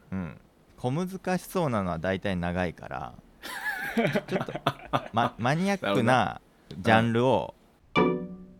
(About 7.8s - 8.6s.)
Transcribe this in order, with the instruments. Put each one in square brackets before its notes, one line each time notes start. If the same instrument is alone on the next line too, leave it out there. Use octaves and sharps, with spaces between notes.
[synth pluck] F2 D3 F#3 B3 D5